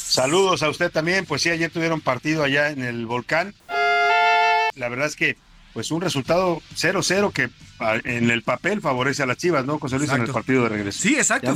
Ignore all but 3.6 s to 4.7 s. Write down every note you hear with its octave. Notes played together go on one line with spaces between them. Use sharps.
G#4 F5
A4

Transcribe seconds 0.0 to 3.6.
Saludos a usted también. Pues sí, ayer tuvieron partido allá en el volcán.